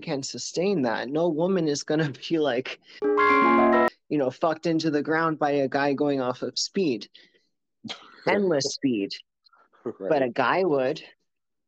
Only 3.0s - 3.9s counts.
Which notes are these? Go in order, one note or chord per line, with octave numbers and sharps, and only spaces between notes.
D4 G#4
C6 C#6 F6 G#6 C7
C#4 C6 D7
A#3 F4 G#5
D#5 E5 F#5
B4 B5 E6 A#6